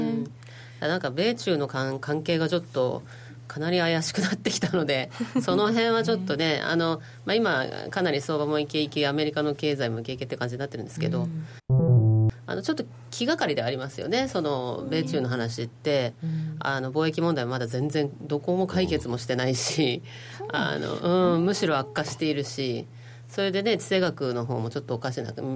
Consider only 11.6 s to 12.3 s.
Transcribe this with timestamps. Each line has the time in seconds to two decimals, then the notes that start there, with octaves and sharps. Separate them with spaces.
11.69 C3
11.79 E3
11.88 B2
11.97 A2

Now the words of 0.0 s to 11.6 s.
んなんか米中の関係がちょっとかなり怪しくなってきたのでその辺はちょっとねあの、まあ、今かなり相場もイケイケアメリカの経済もイケイケって感じになってるんですけど、うん、